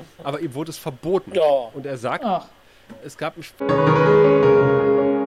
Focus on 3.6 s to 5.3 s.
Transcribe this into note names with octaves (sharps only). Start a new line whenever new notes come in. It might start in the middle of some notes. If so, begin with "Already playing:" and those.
Already playing: G#3 C#4 B4
D#3 C#5
B4
D#3 A#4
B4
G#3
C#4
C#3 A#4
C#3
G#3
C#4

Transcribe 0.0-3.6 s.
Aber ihm wurde es verboten. Ja. Und er sagt, Ach. es gab ein